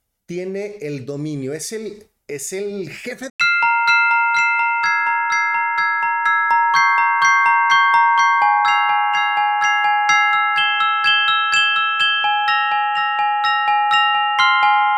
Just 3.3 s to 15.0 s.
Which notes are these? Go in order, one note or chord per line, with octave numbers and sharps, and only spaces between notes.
F6 C7 E7
A#5
F6 C7 E7
A#5
F6 C7 E7
A#5
E6 G#6 C7
A#5
E6 G#6 C7
A#5
E6 G#6 C7
A#5
E6 G#6 C7
A#5
C#6 G6 C7
A#5
C#6 G6 C7
A#5
C#6 G6 C7
A#5
C#6 G6 C7
G#5
E6 G#6 C7 F7
G#5
E6 G#6 C7 F7
G#5
E6 G#6 C7 F7
G#5
E6 G#6 C7 F7
E6
G#6 E7 G7
E6
G#6 E7 G7
E6
G#6 E7 G7
E6
G#6 E7 G7
G#5
E6 A#6 F7
G#5
E6 A#6 F7
G#5
E6 A#6 F7
G#5
E6 A#6 F7
G#5
C6 F6 C7 G7
G#5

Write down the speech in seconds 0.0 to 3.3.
tiene el dominio, es el, es el jefe